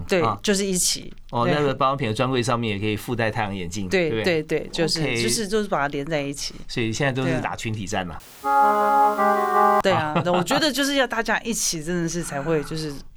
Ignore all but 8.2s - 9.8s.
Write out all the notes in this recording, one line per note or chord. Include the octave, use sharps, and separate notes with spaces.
C#4 G#4
G#3
C#4
G#3
G#3 G4
F#4
G#3 G4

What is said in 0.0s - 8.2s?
对，就是一起。哦，那个保养品的专柜上面也可以附带太阳眼镜。对对对，就是就是就是把它连在一起。所以现在都是打群体战嘛。